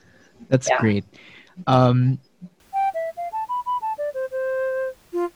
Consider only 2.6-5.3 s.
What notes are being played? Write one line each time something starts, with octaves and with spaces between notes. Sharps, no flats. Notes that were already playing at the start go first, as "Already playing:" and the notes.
G5
E5
F5
A5
B5
B5
A5
D5
C5
C5
F4